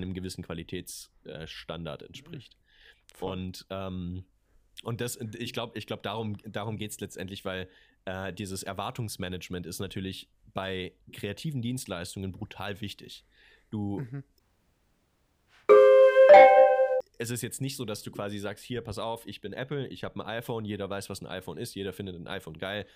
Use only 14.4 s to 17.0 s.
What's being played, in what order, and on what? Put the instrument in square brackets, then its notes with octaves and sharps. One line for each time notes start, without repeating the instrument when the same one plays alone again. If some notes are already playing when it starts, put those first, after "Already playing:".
[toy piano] G#4 [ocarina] C5
[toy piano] D5 G5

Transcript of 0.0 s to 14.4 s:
einem gewissen Qualitätsstandard entspricht. Voll. Und, ähm, und das, ich glaube, ich glaub, darum, darum geht es letztendlich, weil äh, dieses Erwartungsmanagement ist natürlich bei kreativen Dienstleistungen brutal wichtig. Du, Mhm.